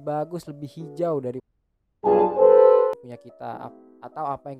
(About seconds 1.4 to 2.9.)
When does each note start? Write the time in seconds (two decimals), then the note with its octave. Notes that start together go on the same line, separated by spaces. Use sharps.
2.05 B1 G2 F4 G#4 G#5 A5
2.38 G4 A4 B4 C5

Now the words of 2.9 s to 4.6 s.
punya kita atau apa yang